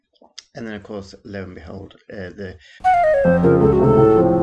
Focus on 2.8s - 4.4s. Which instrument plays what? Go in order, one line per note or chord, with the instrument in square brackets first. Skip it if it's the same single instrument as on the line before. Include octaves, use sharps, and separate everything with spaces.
[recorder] F#5
F5
D#5
C#5
[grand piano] F2 [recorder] C5
[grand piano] C#3 F3 [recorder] A#4
[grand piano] C#2 [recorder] A4
[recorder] F#4
[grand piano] C3 D#3 A3 [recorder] A4
[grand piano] A2
F3 C4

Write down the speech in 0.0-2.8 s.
and then of course, lo and behold, uh, the